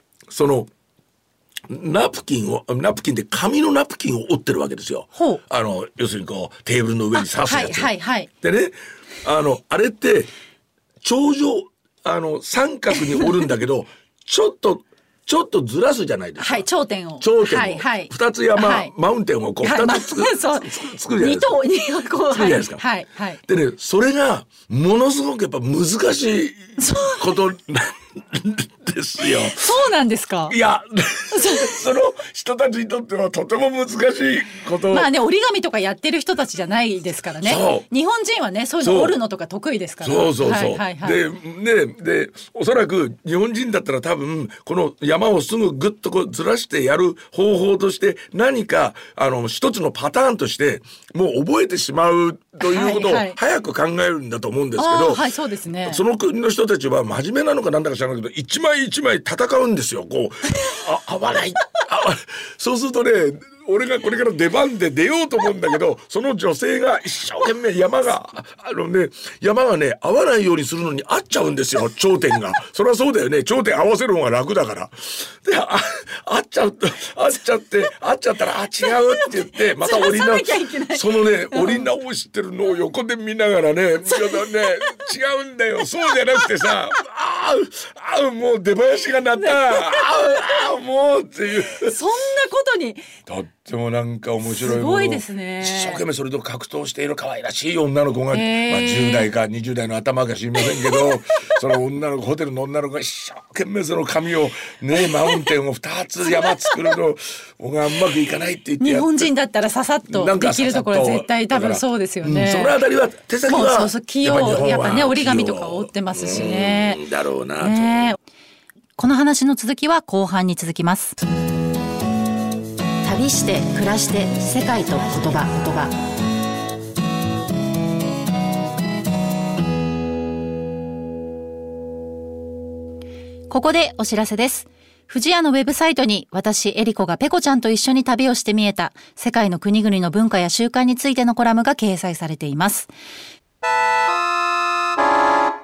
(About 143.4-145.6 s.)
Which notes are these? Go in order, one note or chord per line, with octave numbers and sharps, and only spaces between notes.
B4 E5 A5
F4 D#6 E6
C#4 D4 E4 F4 G#4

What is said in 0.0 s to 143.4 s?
その、ナプキンを、ナプキンで紙のナプキンを折ってるわけですよ。あの、要するにこう、テーブルの上に刺すやつ。はいはいはい、でね、あの、あれって、頂上、あの、三角に折るんだけど、ちょっとちょっとずらすじゃないですか。はい、頂点を。頂点を。はい、はい。二つ山、はい、マウンテンをこう二つ作る、そう作るじゃないですか。二頭、二じゃないですか。はい、はい。でね、それが、ものすごくやっぱ難しいことですよ。そうなんですか？いや、その人たちにとってはとても難しいことまあね、折り紙とかやってる人たちじゃないですからね。日本人はね、そういうの折るのとか得意ですから。そうそうそう。はいはいはい、で、ね、で、おそらく日本人だったら多分、この山をすぐぐっとこうずらしてやる方法として何か、あの、一つのパターンとして、もう覚えてしまうということを早く考えるんだと思うんですけど、はいはい、そうですね。その国の人たちは真面目なのかなんだか知らないけど、一枚一枚戦うんですよ。こう、あ、合わない。そうするとね、俺がこれから出番で出ようと思うんだけど、 その女性が一生懸命山が、あのね、山がね、合わないようにするのに合っちゃうんですよ、頂点が。そりゃそうだよね、頂点合わせる方が楽だから。で、あ、合っちゃうと、合っちゃって、合っちゃったら、あ、違うって言って、 また折り直し、そのね、折り直してるのを横で見ながらね、ね、違うんだよ、そうじゃなくてさ、ああ、もう出囃子が鳴った、ああ、もうっていう。そんなことに。とってもなんか面白いすごいですね。一生懸命それと格闘している可愛らしい女の子が、まあ、10代か20代の頭か知りませんけど その女の子ホテルの女の子が一生懸命その髪を ねマウンテンを2つ山作るの がうまくいかないって言って日本人だったらささっとできるところ絶対多分そうですよね、うん、そのあたりは手先はそうそう器用やっぱね折り紙とか折ってますしね。だろうなと、ね、この話の続きは後半に続きます。旅して暮らして世界と言葉言葉ここでお知らせです。富士屋のウェブサイトに私、エリコがペコちゃんと一緒に旅をして見えた世界の国々の文化や習慣についてのコラムが掲載されています。